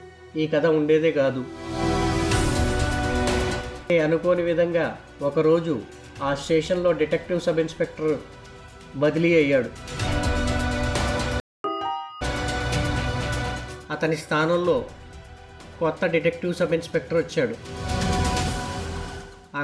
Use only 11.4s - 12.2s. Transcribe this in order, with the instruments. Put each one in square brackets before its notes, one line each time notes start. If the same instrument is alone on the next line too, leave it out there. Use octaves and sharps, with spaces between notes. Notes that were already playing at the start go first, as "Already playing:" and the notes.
[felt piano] E4 G4 [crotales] D#6
[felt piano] G5 A#5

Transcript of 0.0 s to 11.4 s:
ఈ కథ ఉండేదే కాదు. అనుకోని విధంగా ఒకరోజు ఆ స్టేషన్లో డిటెక్టివ్ సబ్ ఇన్స్పెక్టర్ బదిలీ అయ్యాడు.